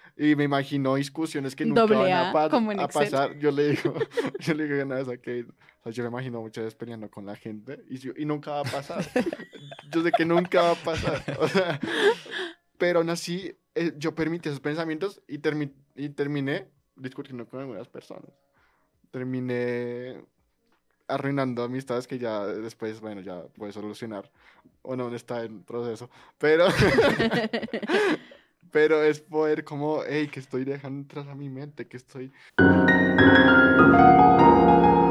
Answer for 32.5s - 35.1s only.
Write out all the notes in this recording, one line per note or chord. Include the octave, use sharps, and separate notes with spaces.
F#2 D#3 F#3 C4 F#6
A#6
F#2 D#3 F#3 C4 G#6
F#6
G#6
F6
C#2 C#3 F3 A#3 D#6
F5
F#5
G#5
C#2 C#3 F3 A#3 A#5
G#5
G#5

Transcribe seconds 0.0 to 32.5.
y me imagino discusiones que nunca Doble van a, A, pa- a pasar. Yo le digo, yo le digo una vez a Kate, o sea, yo me imagino muchas veces peleando con la gente, y, si- y nunca va a pasar. yo sé que nunca va a pasar. O sea, pero aún así, eh, yo permití esos pensamientos y, termi- y terminé discutiendo con algunas personas. Terminé arruinando amistades que ya después, bueno, ya puede solucionar. O no, está en proceso. Pero, pero es poder como, hey, que estoy dejando entrar a mi mente, que estoy